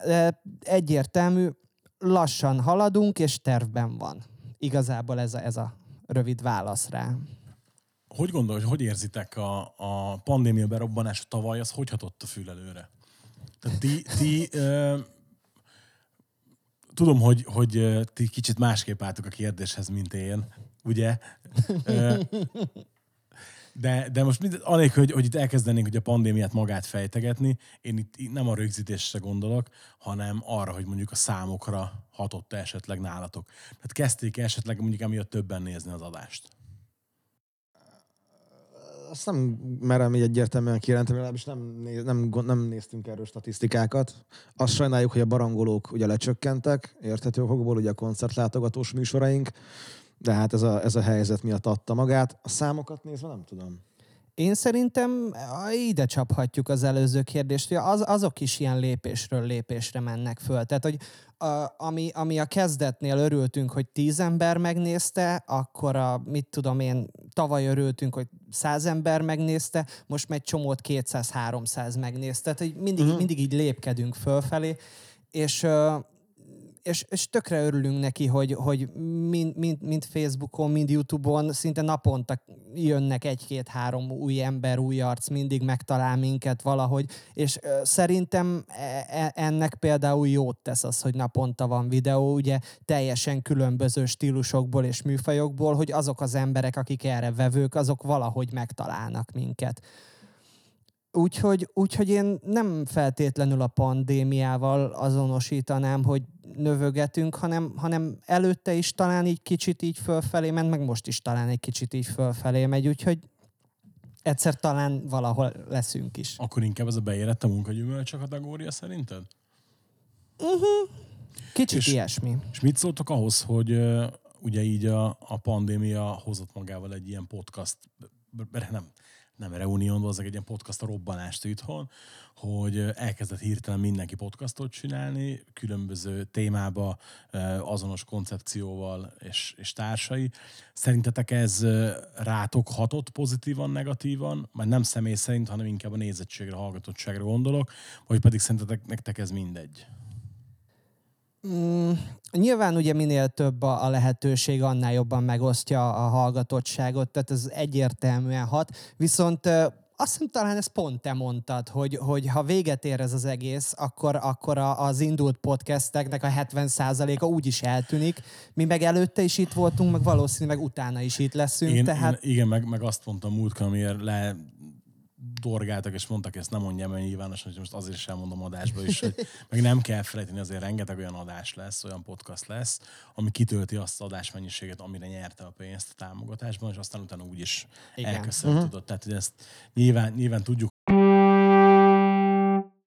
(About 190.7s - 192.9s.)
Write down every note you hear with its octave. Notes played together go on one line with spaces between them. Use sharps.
G3 G4